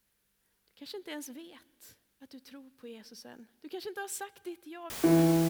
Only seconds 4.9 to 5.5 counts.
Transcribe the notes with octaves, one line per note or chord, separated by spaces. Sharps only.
E3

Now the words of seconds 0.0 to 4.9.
Du kanske inte ens vet att du tror på Jesus än. Du kanske inte har sagt ditt ja.